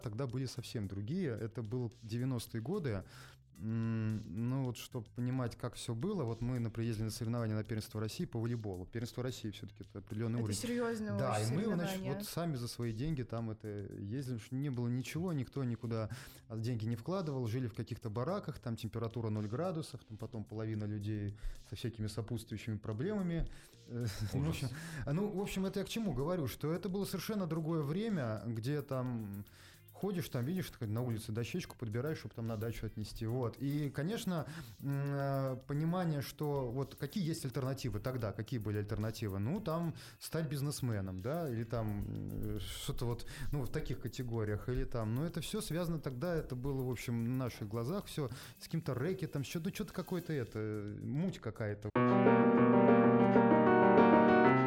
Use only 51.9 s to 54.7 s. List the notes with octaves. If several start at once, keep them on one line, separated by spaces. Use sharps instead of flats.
B2
G3
A#3
B2
B2
G3
A#3
B2
G3
A#3
D#4
F#4
G3
A#3
D#4
F#4
C3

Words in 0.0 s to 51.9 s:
тогда были совсем другие. Это был 90-е годы, ну вот, чтобы понимать, как все было, вот мы, например, ездили на соревнования на первенство России по волейболу. Первенство России все-таки это определенный это уровень. Это серьезно Да, и мы, значит, вот сами за свои деньги там это ездили, что не было ничего, никто никуда деньги не вкладывал, жили в каких-то бараках, там температура 0 градусов, там потом половина людей со всякими сопутствующими проблемами. Э, в общем, ну, в общем, это я к чему говорю, что это было совершенно другое время, где там ходишь там, видишь, на улице дощечку подбираешь, чтобы там на дачу отнести. Вот. И, конечно, э, понимание, что вот какие есть альтернативы тогда, какие были альтернативы? Ну, там стать бизнесменом, да, или там э, что-то вот, ну, в таких категориях, или там, ну, это все связано тогда, это было, в общем, на наших глазах все с каким-то рэкетом, что-то, ну, что-то какое-то это, муть какая-то,